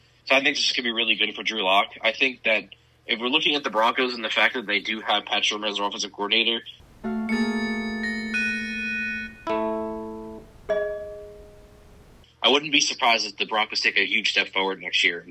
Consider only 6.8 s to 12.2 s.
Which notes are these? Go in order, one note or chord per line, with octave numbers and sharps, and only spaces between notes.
A3 F#4 F5
A3 A#3 G#4 A6 C#7
A#6
F#6 D#7
A3 E4
G#4 D#5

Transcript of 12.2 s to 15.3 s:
I wouldn't be surprised if the Broncos take a huge step forward next year in